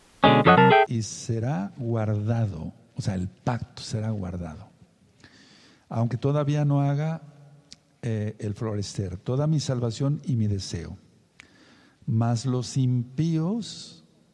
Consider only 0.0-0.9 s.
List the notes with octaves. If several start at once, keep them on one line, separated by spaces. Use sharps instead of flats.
B2 D3 G#3 C#4
F#2 F3 A4 C#5 D#5 F#5
C3 F#3 A#4 A5
G#4 A4 E5 G5